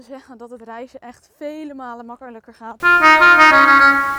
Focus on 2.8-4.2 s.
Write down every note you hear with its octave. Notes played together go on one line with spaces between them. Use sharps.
F4
D#4
F4
D#4
C#4
C#4
C#4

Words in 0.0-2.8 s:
zeggen dat het reizen echt vele malen makkelijker gaat